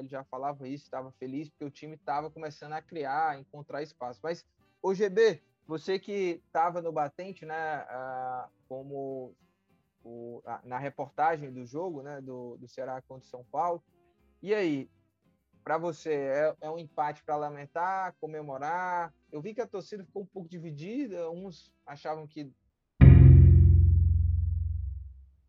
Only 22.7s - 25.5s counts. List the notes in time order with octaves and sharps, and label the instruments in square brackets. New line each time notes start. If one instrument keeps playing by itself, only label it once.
[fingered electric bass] C2 F2